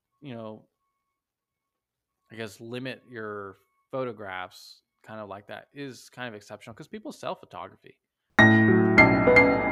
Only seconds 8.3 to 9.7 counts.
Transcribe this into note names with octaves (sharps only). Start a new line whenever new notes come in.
A2 A#6
F#3
B1 C7
B3
C7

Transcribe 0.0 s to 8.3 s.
you know I guess limit your photographs kind of like that is kind of exceptional because people sell photography,